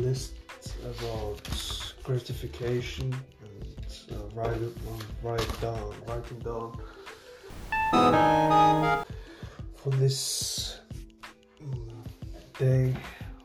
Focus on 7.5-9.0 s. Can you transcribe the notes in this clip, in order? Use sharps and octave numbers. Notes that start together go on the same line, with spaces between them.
A5
G#2 B2 E3 B3 D#6 E6
D#3 D4 D#4 G#5
G#4 G#5 D#6
G#4 A#4 F5